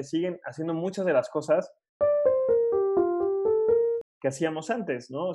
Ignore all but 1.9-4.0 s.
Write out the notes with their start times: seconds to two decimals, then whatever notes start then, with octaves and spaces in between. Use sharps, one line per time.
2.01 D5
2.25 C5
2.49 A#4
2.72 G4
2.97 F4
3.20 G4
3.45 A4
3.68 A#4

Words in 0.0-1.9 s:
siguen haciendo muchas de las cosas